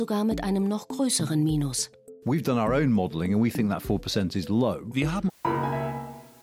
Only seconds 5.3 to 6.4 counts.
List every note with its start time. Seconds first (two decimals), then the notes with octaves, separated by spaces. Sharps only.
5.45 C#2 B2 A#3 B5
5.54 A#5
5.63 G#5
5.72 E5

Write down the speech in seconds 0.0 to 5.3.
sogar mit einem noch größeren Minus. Wir haben